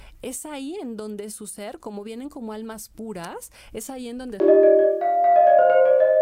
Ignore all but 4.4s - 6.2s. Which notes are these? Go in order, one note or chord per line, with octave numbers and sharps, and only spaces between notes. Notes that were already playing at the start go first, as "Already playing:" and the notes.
Already playing: D#4 F4 G4 D5
D#5
D5
D5
F5
F5
D#5
D5
C5
C5
D5
D#5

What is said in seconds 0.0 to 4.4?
es ahí en donde su ser, como vienen como almas puras, es ahí en donde